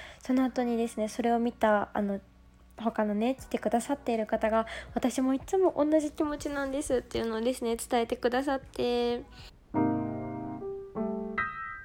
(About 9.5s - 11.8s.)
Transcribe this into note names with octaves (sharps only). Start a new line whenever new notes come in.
G#2 C3 A#3 D#4
G4
G3 A3
D#6 E6 G6 A#6 B6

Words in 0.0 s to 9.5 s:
その後にですねそれを見たあの他のね来てくださっている方が私もいつも同じ気持ちなんですっていうのをですね伝えてくださって